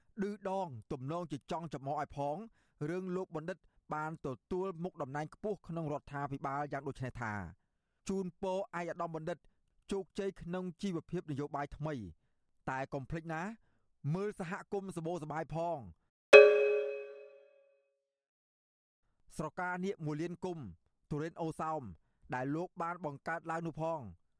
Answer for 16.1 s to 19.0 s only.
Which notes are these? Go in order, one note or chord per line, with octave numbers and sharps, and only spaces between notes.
G#4 C#5 D5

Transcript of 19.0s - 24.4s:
ស្រកានាគមួយលានគុំទុរិនអូសោមដែលលោកបានបង្កើតឡើងនោះផង